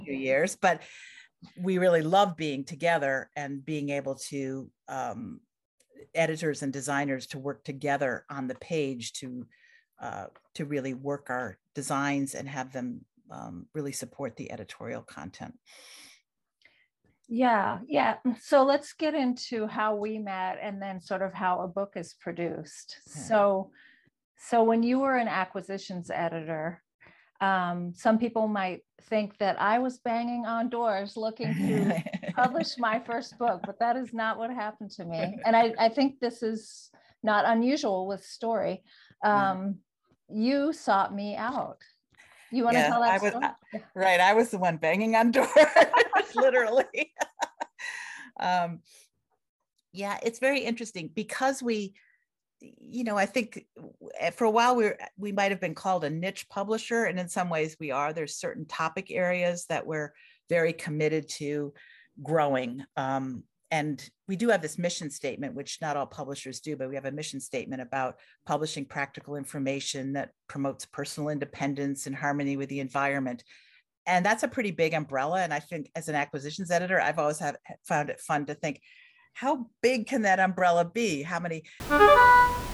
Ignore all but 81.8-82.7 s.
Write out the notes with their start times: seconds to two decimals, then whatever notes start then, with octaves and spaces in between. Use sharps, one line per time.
81.91 D4
81.99 G#4
82.08 D5
82.16 B4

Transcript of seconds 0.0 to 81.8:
two years, but we really love being together and being able to um, editors and designers to work together on the page to uh, to really work our designs and have them um, really support the editorial content. Yeah, yeah. So let's get into how we met and then sort of how a book is produced. Okay. So so when you were an acquisitions editor, um, some people might think that I was banging on doors looking to publish my first book, but that is not what happened to me. And I, I think this is not unusual with Storey. Um, you sought me out. You want yeah, to tell that I was, story? Right. I was the one banging on doors, literally. um, yeah, it's very interesting because we, you know, I think eh, for a while we we might have been called a niche publisher, and in some ways we are. There's certain topic areas that we're very committed to growing. Um, and we do have this mission statement, which not all publishers do, but we have a mission statement about publishing practical information that promotes personal independence and harmony with the environment. And that's a pretty big umbrella. And I think as an acquisitions editor, I've always have found it fun to think, how big can that umbrella be? How many